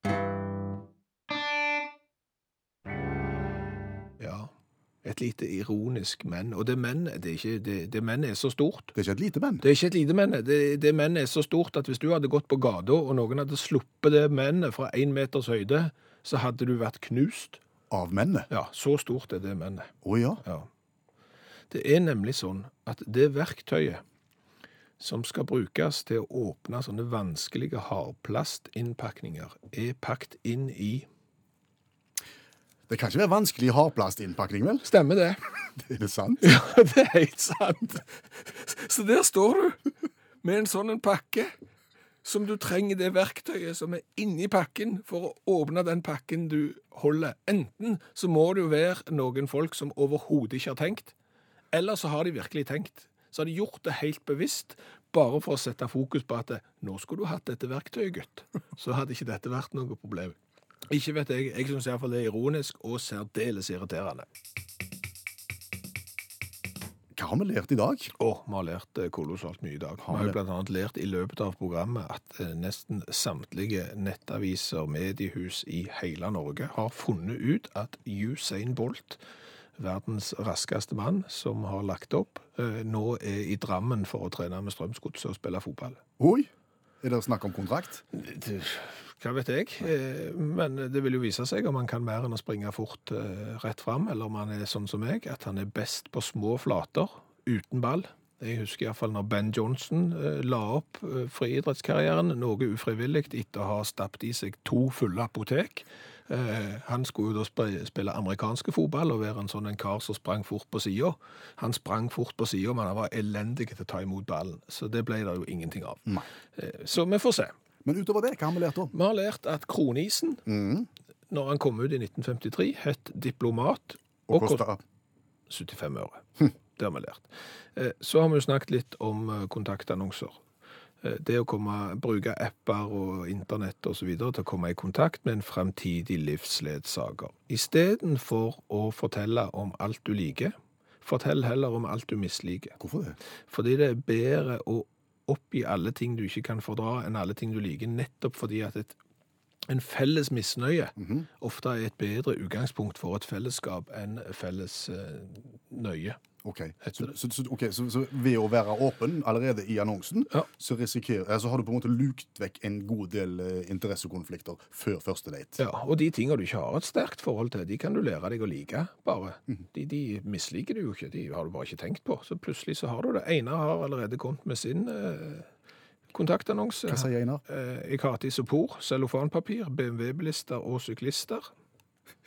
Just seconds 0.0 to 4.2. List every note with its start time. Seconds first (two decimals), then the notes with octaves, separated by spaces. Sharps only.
0.05 G2 E3
1.31 D4
2.86 C#2 G2 G3 A3 F#5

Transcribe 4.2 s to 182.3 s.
Ja. Et lite ironisk men. Og det men, det, det, det men er så stort. Det er ikke et lite men. Det er ikke et lite men. Det, det men er så stort at hvis du hadde gått på gata, og noen hadde sluppet det mennet fra én meters høyde, så hadde du vært knust. Av mennet. Ja, så stort er det mennet. Å ja. Ja. Det er nemlig sånn at det verktøyet som skal brukes til å åpne sånne vanskelige hardplastinnpakninger, er pakket inn i Det kan ikke være vanskelig hardplastinnpakning, vel? Stemmer det? Er det sant? Ja, det er helt sant. Så der står du med en sånn en pakke som du trenger det verktøyet som er inni pakken for å åpne den pakken du holder. Enten så må det jo være noen folk som overhodet ikke har tenkt, eller så har de virkelig tenkt. Så har de gjort det helt bevisst bare for å sette fokus på at nå skulle du hatt dette verktøyet, gutt. Så hadde ikke dette vært noe problem. Ikke vet jeg. Jeg syns iallfall det er ironisk og særdeles irriterende. Hva har vi lært i dag? Å, vi har lært eh, kolossalt mye i dag. Vi Har jo bl.a. lært i løpet av programmet at eh, nesten samtlige nettaviser, mediehus i hele Norge har funnet ut at Usain Bolt, verdens raskeste mann som har lagt opp, eh, nå er i Drammen for å trene med Strømsgodset og spille fotball. Oi! Er det snakk om kontrakt? Det- Hva vet jeg, Eh, men det vil jo vise seg om han kan mer enn å springe fort eh, rett fram, eller om han er sånn som meg, at han er best på små flater, uten ball. Jeg husker i hvert fall når Ben Johnson eh, la opp friidrettskarrieren, noe ufrivillig etter å ha stappet i seg to fulle apotek. Han skulle jo da spille amerikanske fotball og være en sånn en kar som sprang fort på sida. Han sprang fort på sida, men han var elendig til å ta imot ballen. Så det ble det jo ingenting av. Nei. Så vi får se. Men utover det, hva har vi lært da? Vi har lært at kronisen, når han kom ut i 1953, het diplomat Og og kosta 75 øre. Det har vi lært. Eh, Så har vi jo snakket litt om eh, kontaktannonser. Eh, Det å komme, bruke apper og internett videre til å komme i kontakt med en fremtidig livsledsager. Istedenfor å fortelle om alt du liker, fortell heller om alt du misliker. Hvorfor det? Fordi det er bedre å oppgi alle ting du ikke kan fordra, enn alle ting du liker, nettopp fordi at et, en felles misnøye ofte er et bedre utgangspunkt for et fellesskap enn felles eh, nøye. Ok, så, så, så, ok, så, så ved å være åpen allerede i annonsen, Ja. så, altså har du på en måte lukt vekk en god del eh, interessekonflikter før første date. Ja, og de tingene du ikke har et sterkt forhold til, de kan du lære deg å like, bare. De, de misliker du jo ikke, de har du bare ikke tenkt på. Så plutselig så har du det. Einar har allerede kommet med sin eh, kontaktannonse. Hva sier Einar? Eh, jeg et isopor, cellofanpapir, BMW-bilister og syklister.